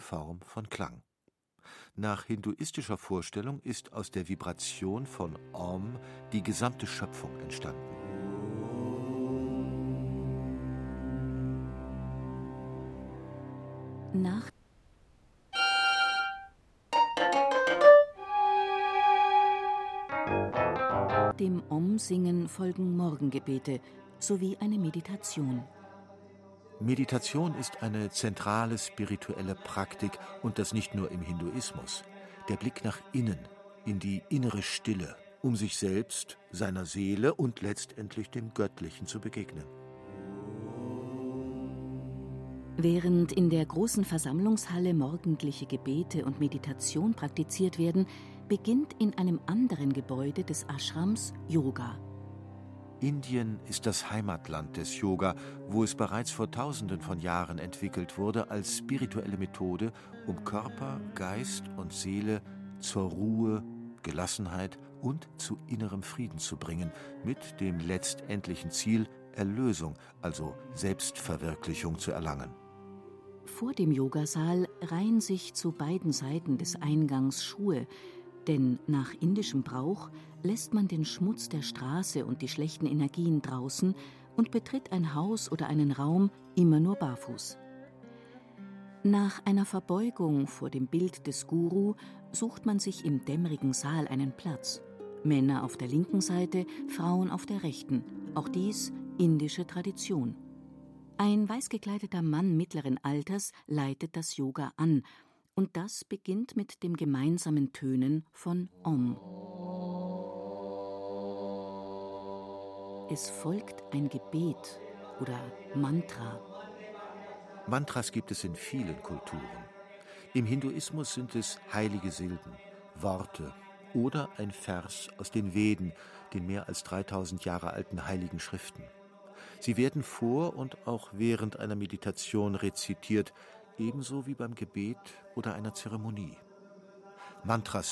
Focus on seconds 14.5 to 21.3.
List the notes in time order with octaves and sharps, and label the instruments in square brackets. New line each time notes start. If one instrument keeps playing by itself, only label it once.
[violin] G5 F6
[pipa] A#5
F3
C#4
C5
F3
D5
[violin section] G4 G#5
[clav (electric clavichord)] C#4 D#4
G1 A#3 G#5
F2 B2 E3 A4 D#5
C4
G2 B2
G#2 C3 C4 A5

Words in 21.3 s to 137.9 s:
dem Om-Singen folgen Morgengebete sowie eine Meditation. Meditation ist eine zentrale spirituelle Praktik und das nicht nur im Hinduismus. Der Blick nach innen, in die innere Stille, um sich selbst, seiner Seele und letztendlich dem Göttlichen zu begegnen. Während in der großen Versammlungshalle morgendliche Gebete und Meditation praktiziert werden, beginnt in einem anderen Gebäude des Ashrams Yoga. Indien ist das Heimatland des Yoga, wo es bereits vor Tausenden von Jahren entwickelt wurde als spirituelle Methode, um Körper, Geist und Seele zur Ruhe, Gelassenheit und zu innerem Frieden zu bringen, mit dem letztendlichen Ziel, Erlösung, also Selbstverwirklichung zu erlangen. Vor dem Yogasaal reihen sich zu beiden Seiten des Eingangs Schuhe, denn nach indischem Brauch lässt man den Schmutz der Straße und die schlechten Energien draußen und betritt ein Haus oder einen Raum immer nur barfuß. Nach einer Verbeugung vor dem Bild des Guru sucht man sich im dämmerigen Saal einen Platz. Männer auf der linken Seite, Frauen auf der rechten. Auch dies indische Tradition. Ein weiß gekleideter Mann mittleren Alters leitet das Yoga an und das beginnt mit dem gemeinsamen Tönen von Om. Es folgt ein Gebet oder Mantra. Mantras gibt es in vielen Kulturen. Im Hinduismus sind es heilige Silben, Worte oder ein Vers aus den Veden, den mehr als 3000 Jahre alten heiligen Schriften. Sie werden vor und auch während einer Meditation rezitiert, ebenso wie beim Gebet oder einer Zeremonie. Mantras